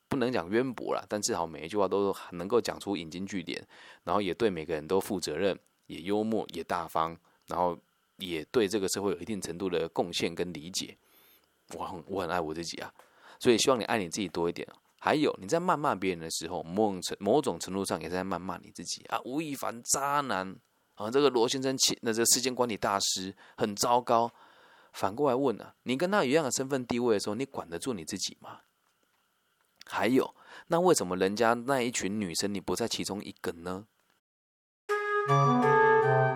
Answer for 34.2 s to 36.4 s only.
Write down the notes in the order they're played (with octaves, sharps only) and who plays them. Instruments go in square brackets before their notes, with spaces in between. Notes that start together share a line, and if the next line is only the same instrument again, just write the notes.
[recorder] G#4
[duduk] C#3 [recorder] D6
[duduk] B3
[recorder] G#4 [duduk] A4
[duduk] C3 [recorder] G5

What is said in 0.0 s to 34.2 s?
不能讲渊博啦，但至少每一句话都能够讲出引经据典，然后也对每个人都负责任，也幽默，也大方，然后也对这个社会有一定程度的贡献跟理解。我很我很爱我自己啊，所以希望你爱你自己多一点。还有你在谩骂别人的时候，某种程某种程度上也是在谩骂你自己啊。吴亦凡渣男啊，这个罗先生那这个时间管理大师很糟糕。反过来问呢，你跟他一样的身份地位的时候，你管得住你自己吗？还有，那为什么人家那一群女生你不在其中一个呢？